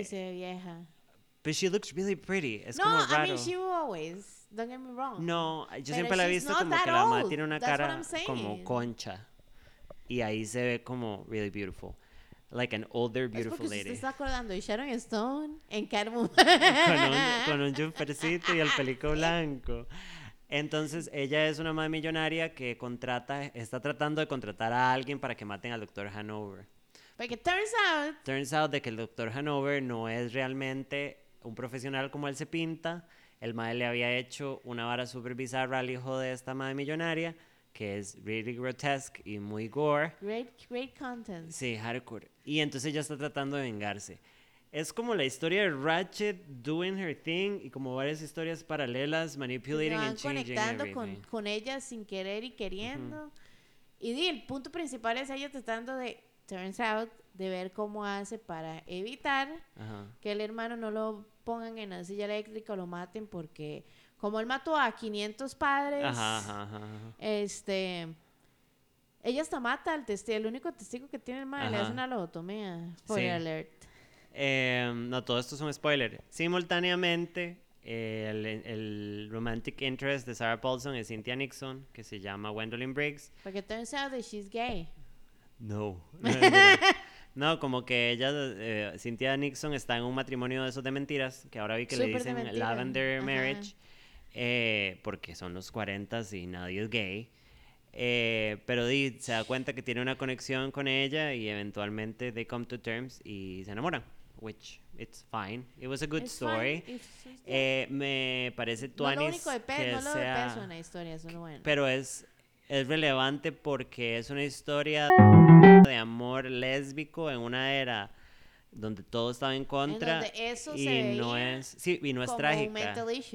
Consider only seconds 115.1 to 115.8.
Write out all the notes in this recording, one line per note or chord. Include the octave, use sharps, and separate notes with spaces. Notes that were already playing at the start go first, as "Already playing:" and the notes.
Already playing: F#4
G#2
E3
E3
F#3 G4